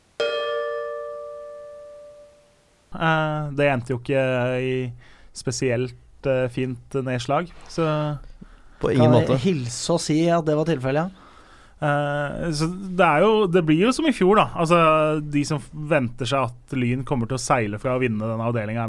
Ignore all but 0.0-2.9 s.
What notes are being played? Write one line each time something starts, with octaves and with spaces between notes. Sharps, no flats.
A#4 D5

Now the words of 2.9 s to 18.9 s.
Uh, det endte jo ikke i spesielt fint nedslag, så På ingen Kan måte. jeg hilse og si at det var tilfellet, ja. Uh, så det er jo Det blir jo som i fjor, da. Altså De som venter seg at Lyn kommer til å seile fra å vinne denne avdelinga